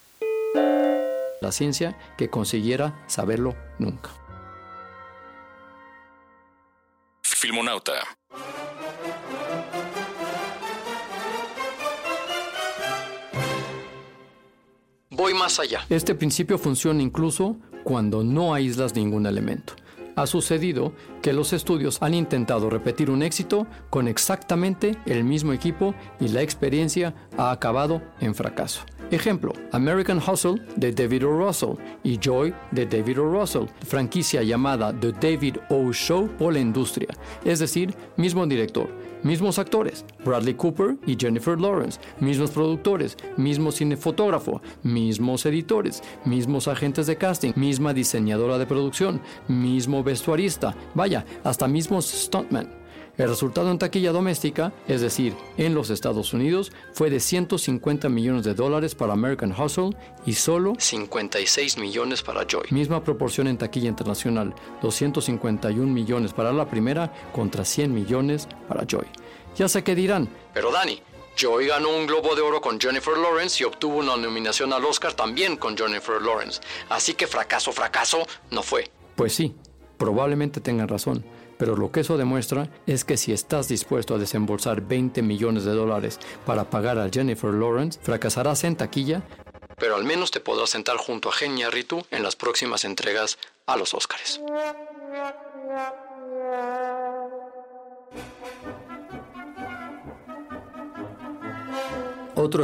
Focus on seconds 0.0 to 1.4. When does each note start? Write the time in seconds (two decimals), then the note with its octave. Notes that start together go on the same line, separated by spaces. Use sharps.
0.22 A4
0.55 D4 C5 C#5 D#5 E5 F#5
0.80 C5 E5